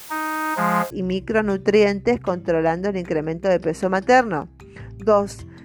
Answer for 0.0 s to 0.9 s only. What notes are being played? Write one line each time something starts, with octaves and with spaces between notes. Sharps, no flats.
D#4
F3 G#3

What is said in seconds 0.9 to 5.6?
y micronutrientes, controlando el incremento de peso materno. 2.